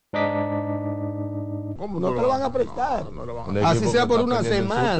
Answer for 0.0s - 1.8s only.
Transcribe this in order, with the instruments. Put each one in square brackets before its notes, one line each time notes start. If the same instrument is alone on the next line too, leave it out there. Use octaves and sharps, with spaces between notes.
[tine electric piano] G#2 D4 D#4 D#5 D6 B6